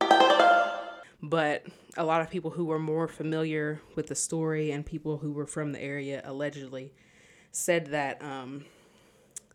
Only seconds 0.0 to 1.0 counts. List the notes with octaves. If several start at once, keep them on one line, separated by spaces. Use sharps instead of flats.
G4
G5
C5
D5
F5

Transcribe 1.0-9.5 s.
but a lot of people who were more familiar with the story and people who were from the area allegedly said that um,